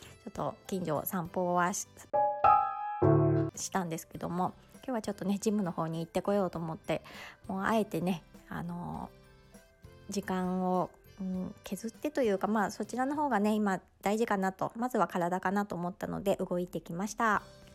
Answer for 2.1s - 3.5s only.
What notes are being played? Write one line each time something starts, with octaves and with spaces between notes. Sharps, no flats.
D5 G#5
G5 G#5 D#6 E6
D2 A2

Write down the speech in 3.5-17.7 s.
たんですけども今日はちょっとねジムの方に行ってこようと思ってもうあえてねあの時間を、うん、削ってというかまあそちらの方がね今大事かなと。まずは体かなと思ったので動いてきました。